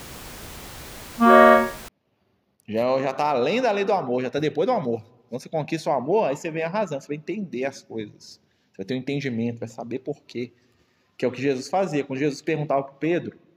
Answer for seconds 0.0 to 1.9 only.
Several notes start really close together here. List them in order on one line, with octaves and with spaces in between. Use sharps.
A#3 F#4 C#5 D#5